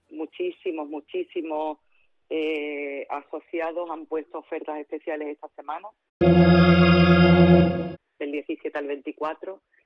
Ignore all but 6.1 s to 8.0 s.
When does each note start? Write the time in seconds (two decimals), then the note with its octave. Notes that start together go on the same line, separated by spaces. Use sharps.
6.21 F2 E3 F3 C#5 F5 D#6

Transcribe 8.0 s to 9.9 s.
del 17 al 24,